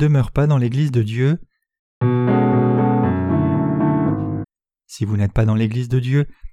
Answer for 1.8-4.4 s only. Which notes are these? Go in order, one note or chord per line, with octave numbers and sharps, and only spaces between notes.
B2
G#3 C#4 F#4 A4
B2
G#3 C#4 F#4 A4
F#2
D3 A3 E4
F#2
D3 A3 E4
G#1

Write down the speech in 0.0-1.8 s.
demeurent pas dans l'Église de Dieu.